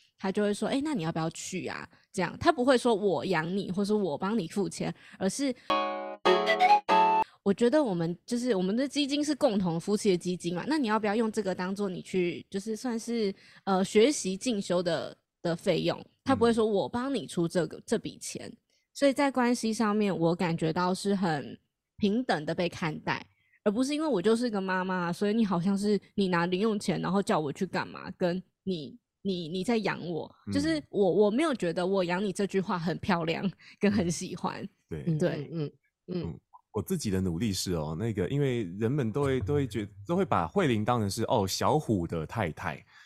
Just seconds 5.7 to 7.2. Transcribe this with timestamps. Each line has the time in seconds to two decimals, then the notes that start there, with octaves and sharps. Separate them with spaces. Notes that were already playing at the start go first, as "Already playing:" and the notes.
Already playing: G#3 D#4 F#4 C#5
6.26 F#3 A3 E4 F#4 G#4
6.46 E5
6.59 F#5
6.68 G#5
6.89 F#3 A3 E4 G#4 A5